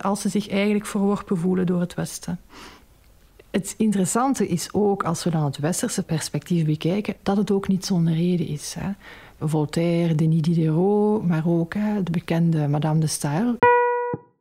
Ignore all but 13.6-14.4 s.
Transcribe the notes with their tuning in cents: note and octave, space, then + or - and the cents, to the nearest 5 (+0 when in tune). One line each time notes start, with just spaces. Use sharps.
B4 -30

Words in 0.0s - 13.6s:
als ze zich eigenlijk verworpen voelen door het Westen. Het interessante is ook, als we dan het westerse perspectief bekijken, dat het ook niet zonder reden is. Hè. Voltaire, Denis Diderot, maar ook de bekende Madame de Staël